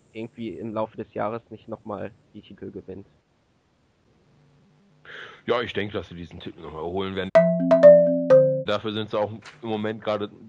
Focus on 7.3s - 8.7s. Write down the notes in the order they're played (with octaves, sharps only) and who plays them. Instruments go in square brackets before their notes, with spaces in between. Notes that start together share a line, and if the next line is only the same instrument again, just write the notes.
[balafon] F3 E5
C4
E5
F3 D5
C4
D3 C5